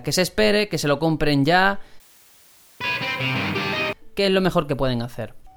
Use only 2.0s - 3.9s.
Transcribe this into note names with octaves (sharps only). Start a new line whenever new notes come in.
B4 C#5
C4
C3
G2 D#3
G4 A5
E2 D#5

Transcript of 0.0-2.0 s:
¿Que se espere? ¿Que se lo compren ya?